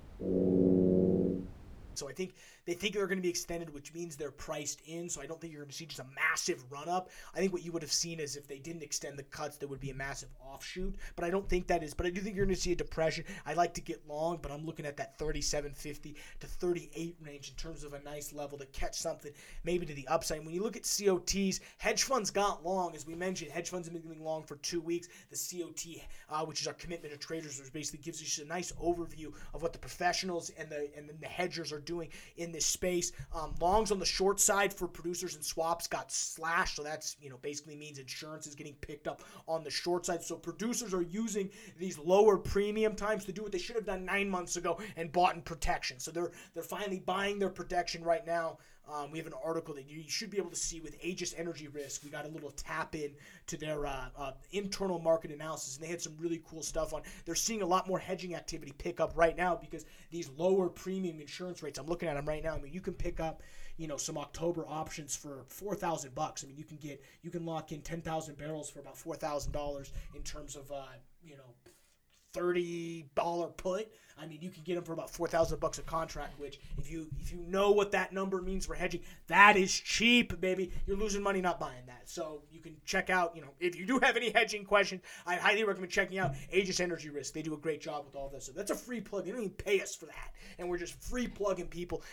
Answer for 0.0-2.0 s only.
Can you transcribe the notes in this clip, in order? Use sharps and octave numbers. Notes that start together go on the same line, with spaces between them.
A1 F#2